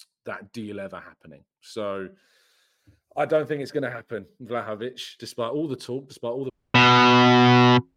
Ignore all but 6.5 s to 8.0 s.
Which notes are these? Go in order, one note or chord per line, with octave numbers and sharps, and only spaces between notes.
B2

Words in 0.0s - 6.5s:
that deal ever happening. So I don't think it's going to happen, Vlahovic, despite all the talk, despite all the